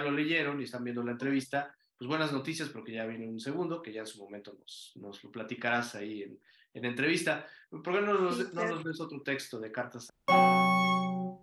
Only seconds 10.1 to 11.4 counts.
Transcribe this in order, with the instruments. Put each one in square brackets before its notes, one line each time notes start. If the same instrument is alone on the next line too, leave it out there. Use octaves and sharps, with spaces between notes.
[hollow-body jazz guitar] C3 F#3 F#4 [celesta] C#5 G5 [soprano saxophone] C#6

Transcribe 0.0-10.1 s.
lo leyeron y están viendo la entrevista, pues buenas noticias porque ya viene un segundo, que ya en su momento nos, nos lo platicarás ahí en, en entrevista. ¿Por qué no nos, no nos des otro texto de cartas